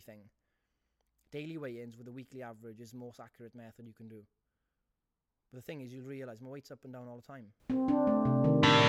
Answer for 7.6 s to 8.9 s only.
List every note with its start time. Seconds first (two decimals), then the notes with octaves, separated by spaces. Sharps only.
7.70 C4
7.88 D4
8.07 A3
8.25 C3
8.44 D#3
8.63 A2 D4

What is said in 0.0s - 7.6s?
thing. Daily weigh-ins with a weekly average is the most accurate method you can do. But the thing is, you'll realise my weight's up and down all the time.